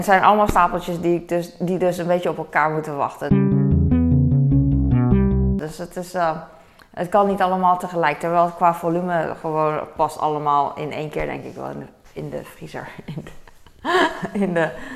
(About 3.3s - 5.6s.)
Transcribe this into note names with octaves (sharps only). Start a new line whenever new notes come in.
C#3 G3
C#3
E2
E2 B3
C#3
C#3
C2 C#4
C2
B2
C2 G3
C2